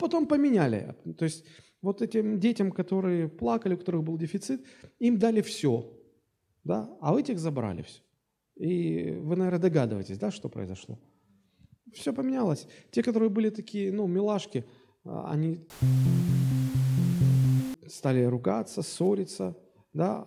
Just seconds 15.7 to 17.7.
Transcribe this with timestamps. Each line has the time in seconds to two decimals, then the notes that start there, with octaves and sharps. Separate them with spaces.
15.82 C3
16.06 F3
16.28 C3
16.51 C4
16.74 C3
16.97 F3
17.21 C3
17.44 C4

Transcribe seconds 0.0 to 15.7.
потом поменяли, то есть вот этим детям, которые плакали, у которых был дефицит, им дали все, да, а у этих забрали все. И вы, наверное, догадываетесь, да, что произошло. Все поменялось. Те, которые были такие, ну, милашки, а, они